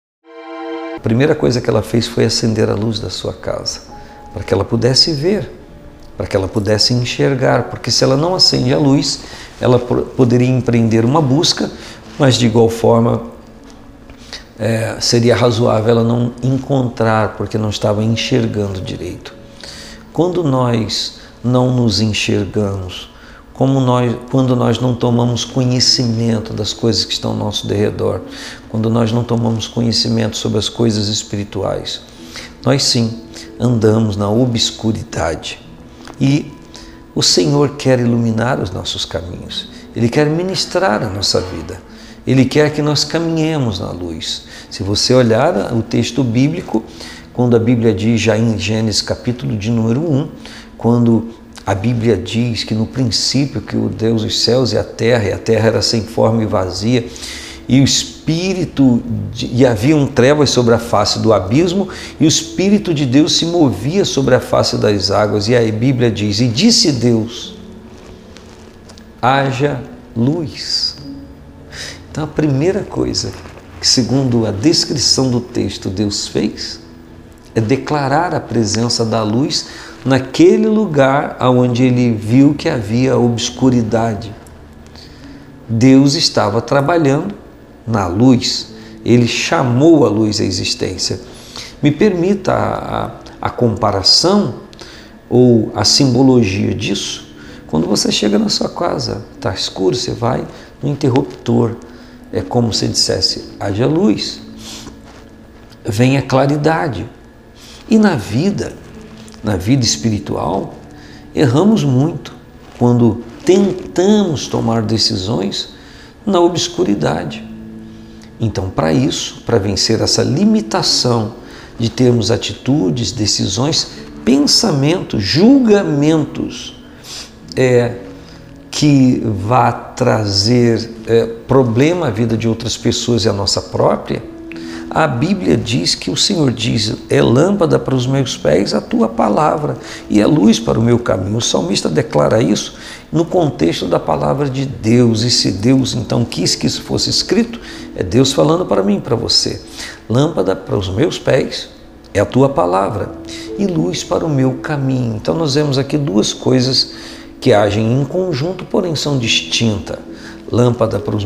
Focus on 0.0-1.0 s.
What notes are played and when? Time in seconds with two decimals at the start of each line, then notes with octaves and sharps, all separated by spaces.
0.22 E4 A#4 G5 C6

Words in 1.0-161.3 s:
primeira coisa que ela fez foi acender a luz da sua casa, para que ela pudesse ver, para que ela pudesse enxergar, porque se ela não acende a luz, ela poderia empreender uma busca, mas de igual forma é, seria razoável ela não encontrar, porque não estava enxergando direito. Quando nós não nos enxergamos, como nós, quando nós não tomamos conhecimento das coisas que estão ao nosso derredor, quando nós não tomamos conhecimento sobre as coisas espirituais, nós sim andamos na obscuridade. E o Senhor quer iluminar os nossos caminhos, Ele quer ministrar a nossa vida, Ele quer que nós caminhemos na luz. Se você olhar o texto bíblico, quando a Bíblia diz já em Gênesis capítulo de número 1, quando a Bíblia diz que no princípio que o Deus dos céus e a terra, e a terra era sem forma e vazia, e o Espírito, e haviam trevas sobre a face do abismo, e o Espírito de Deus se movia sobre a face das águas, e a Bíblia diz: E disse Deus: haja luz. Então a primeira coisa que, segundo a descrição do texto, Deus fez é declarar a presença da luz naquele lugar onde ele viu que havia obscuridade. Deus estava trabalhando na luz, ele chamou a luz à existência. Me permita a, a, a comparação ou a simbologia disso. Quando você chega na sua casa, está escuro, você vai no interruptor. É como se dissesse: haja luz, venha claridade. E na vida, na vida espiritual, erramos muito quando tentamos tomar decisões na obscuridade. Então, para isso, para vencer essa limitação de termos atitudes, decisões, pensamentos, julgamentos é, que vá trazer é, problema à vida de outras pessoas e à nossa própria, a Bíblia diz que o Senhor diz: é lâmpada para os meus pés a tua palavra e é luz para o meu caminho. O salmista declara isso no contexto da palavra de Deus. E se Deus então quis que isso fosse escrito, é Deus falando para mim, para você. Lâmpada para os meus pés é a tua palavra e luz para o meu caminho. Então nós vemos aqui duas coisas que agem em conjunto, porém são distintas. Lâmpada para os